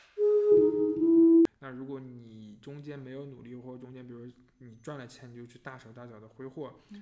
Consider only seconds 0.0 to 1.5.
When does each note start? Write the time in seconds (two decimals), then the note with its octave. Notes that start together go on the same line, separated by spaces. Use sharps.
0.19 G#4
0.53 E4
0.58 D#4
0.90 D#4
0.98 E4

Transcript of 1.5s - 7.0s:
那如果你中间没有努力，或者中间比如你赚了钱你就去大手大脚的挥霍，